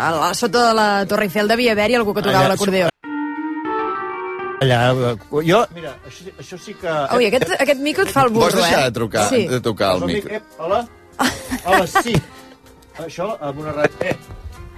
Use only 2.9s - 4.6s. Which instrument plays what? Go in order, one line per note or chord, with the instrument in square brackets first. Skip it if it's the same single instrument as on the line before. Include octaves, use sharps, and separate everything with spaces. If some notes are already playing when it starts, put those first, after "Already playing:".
[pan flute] D4 [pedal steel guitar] A#4
[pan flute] D#4
[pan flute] F#4 [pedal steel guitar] A4
[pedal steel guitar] G4
[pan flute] F#4 [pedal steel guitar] G4
[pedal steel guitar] A#4
G4